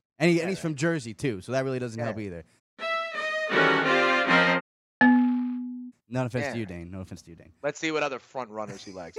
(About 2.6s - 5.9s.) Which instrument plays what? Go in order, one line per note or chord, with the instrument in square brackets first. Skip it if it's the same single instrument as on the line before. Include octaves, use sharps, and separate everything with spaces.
[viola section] E5
D#5
D#3 E3 G3 C#4 F#4 A4
C4 F4 G4 C5 D5
F3 C4 C#4 A#4 C5 D#5
[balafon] B3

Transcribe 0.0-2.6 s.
And, he, and he's from Jersey too, so that really doesn't help either.